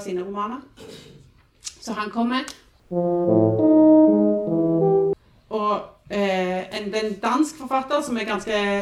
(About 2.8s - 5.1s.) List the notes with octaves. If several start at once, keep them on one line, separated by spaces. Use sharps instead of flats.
F3
A2
D#4
G#3
E3
G4